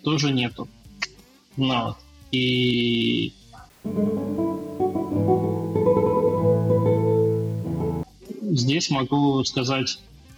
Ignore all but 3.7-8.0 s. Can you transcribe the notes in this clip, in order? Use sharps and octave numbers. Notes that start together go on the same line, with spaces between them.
F#2 D3 A3
G#3
A3
C#4
D4
E4
F#4
E4
G#2 E3 D4
F#4
A4
A4
B4
A4
B4
A4
B4
A2 E3
B4
A4
E2 C#3 E3
A4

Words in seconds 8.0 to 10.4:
здесь могу сказать